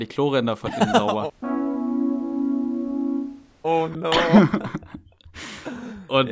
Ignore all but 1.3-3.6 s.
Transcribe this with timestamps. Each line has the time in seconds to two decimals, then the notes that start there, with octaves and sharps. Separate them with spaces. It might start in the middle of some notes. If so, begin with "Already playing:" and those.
1.42 B3 C#4 E4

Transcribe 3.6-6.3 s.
oh no. Und